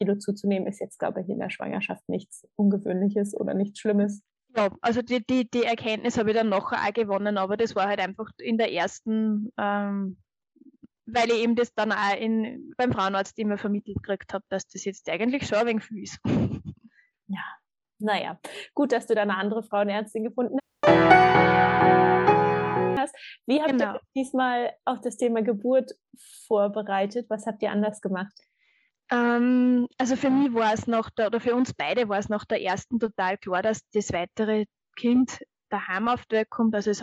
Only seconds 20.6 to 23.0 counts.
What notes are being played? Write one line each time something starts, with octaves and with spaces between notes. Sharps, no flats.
D5
E2 B2 F#3 E4 E5
F#4 F#5
E2 B2 F#3
E2 B2 F#3
E2 B2 F#3 G#4 G#5
B2 F#3